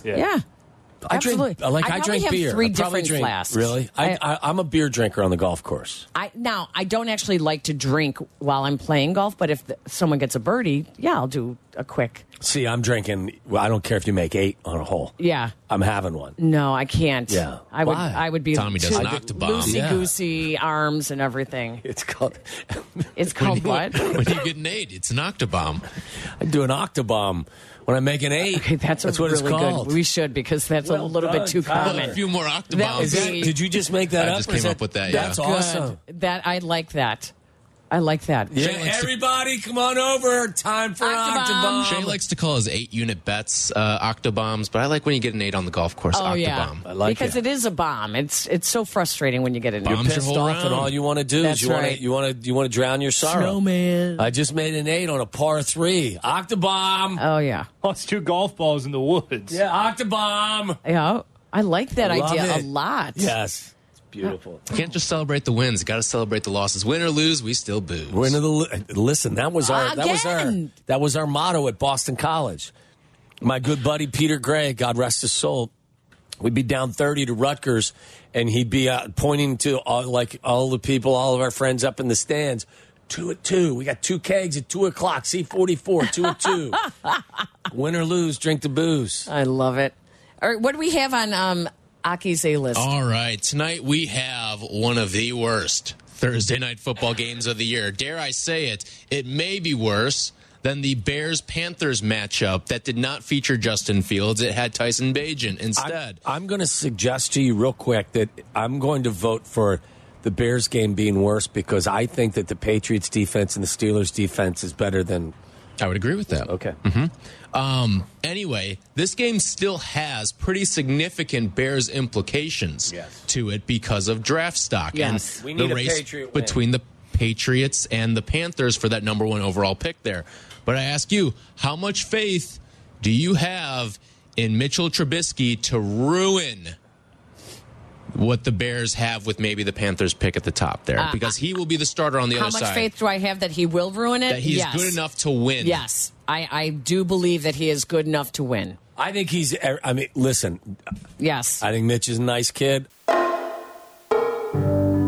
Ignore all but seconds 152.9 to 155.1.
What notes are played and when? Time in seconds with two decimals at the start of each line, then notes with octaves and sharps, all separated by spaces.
153.08 F4 D#5 E5
154.11 A4 A#4 G#5 C#6 D#6
154.53 G1 D3 G3
154.94 B3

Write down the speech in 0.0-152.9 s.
Yeah. Yeah. I drink. Absolutely. Uh, like I I, probably drink have beer. three I different drink, flasks. Really, I, I- I, I'm a beer drinker on the golf course. I now I don't actually like to drink while I'm playing golf, but if the, someone gets a birdie, yeah, I'll do a quick. See, I'm drinking. Well, I don't care if you make eight on a hole. Yeah. I'm having one. No, I can't. Yeah. I would. Why? I would be Tommy does too an octobomb. loosey Yeah. goosey arms and everything. It's called. It's called what? when you get an eight, it's an octobomb. I do an octobomb when I make an eight. Okay, that's, a what really it's called. good. We should because that's Well a little done, bit too Tyler. A few more octobombs. That, did you just make that I up? just came that- up with that, yeah. That's Good. awesome. That I like that. I like that. Yeah, Shay likes to- everybody, come on over. Time for Octobomb. Octobomb. Shay likes to call his eight unit bets uh, octobombs, but I like when you get an eight on the golf course. Oh yeah. I like because it. it is a bomb. It's it's so frustrating when you get it. Bomb. You're Bombs your pissed whole off, and all you want to do That's is you want to you want to you want to drown your sorrow. Snowman. I just made an eight on a par three. Octobomb. Oh yeah, Lost two golf balls in the woods. yeah, Octobomb. yeah. I like that Love idea it. a lot. Yes, it's beautiful. You can't just celebrate the wins. You got to celebrate the losses. Win or lose, we still booze. We're into the listen. That was our that was our that was our motto at Boston College. My good buddy Peter Gray, God rest his soul, we'd be down thirty to Rutgers, and he'd be uh, pointing to all, like all the people, all of our friends up in the stands. Two at two. We got two kegs at two o'clock. C forty four. Two at two. Win or lose, drink the booze. I love it. All right, what do we have on um, Aki's A list? All right, tonight we have one of the worst Thursday night football games of the year. Dare I say it? It may be worse than the Bears Panthers matchup that did not feature Justin Fields. It had Tyson Bagent instead. I'm going to suggest to you real quick that I'm going to vote for the Bears game being worse because I think that the Patriots defense and the Steelers defense is better than. I would agree with that. Okay. Um, anyway, this game still has pretty significant Bears implications Yes. to it because of draft stock Yes. and We need the a race between the Patriots and the Panthers for that number one overall pick there. But I ask you, how much faith do you have in Mitchell Trubisky to ruin what the Bears have with maybe the Panthers pick at the top there? because he will be the starter on the Uh, How much faith do I have that he will ruin it? that he's yes. good enough to win. Yes, I, I do believe that he is good enough to win. I think he's. I mean, listen. Yes. I think Mitch is a nice kid.